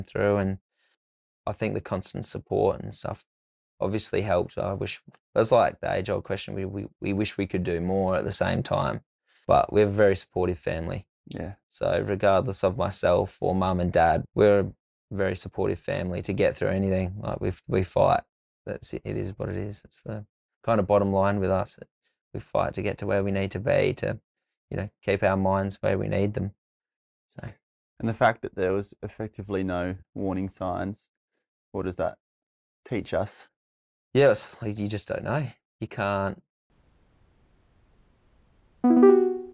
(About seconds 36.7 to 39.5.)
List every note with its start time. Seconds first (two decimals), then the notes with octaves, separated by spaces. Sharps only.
38.84 B3
38.90 E4
38.96 B3
39.03 G4
39.09 F#4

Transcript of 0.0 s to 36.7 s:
through. And I think the constant support and stuff obviously helped. I wish that's like the age old question. We, we, we wish we could do more at the same time, but we have a very supportive family. yeah. So regardless of myself or mum and dad, we're a very supportive family to get through anything. Like we we fight. That's it. It is what it is. It's the kind of bottom line with us. We fight to get to where we need to be to, you know, keep our minds where we need them. So And the fact that there was effectively no warning signs, what does that teach us? yes, like you just don't know. You can't.